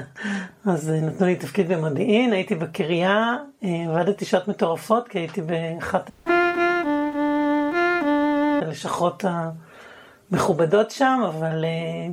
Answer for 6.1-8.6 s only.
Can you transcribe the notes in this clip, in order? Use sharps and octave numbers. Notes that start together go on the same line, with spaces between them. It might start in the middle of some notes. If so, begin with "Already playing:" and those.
F4
F4
D4
D4
F4
D4